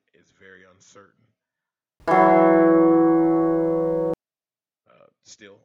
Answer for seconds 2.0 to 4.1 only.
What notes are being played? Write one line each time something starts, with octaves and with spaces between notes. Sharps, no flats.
E3 F#3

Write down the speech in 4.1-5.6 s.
Uh, still